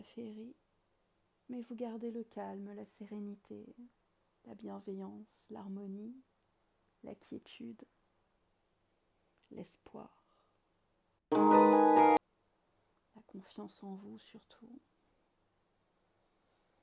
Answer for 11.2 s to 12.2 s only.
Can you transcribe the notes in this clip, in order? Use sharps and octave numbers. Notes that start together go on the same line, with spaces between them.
D#3 G#3
B4 D#5 A5
G#5
A#4 F5 G#5 A#5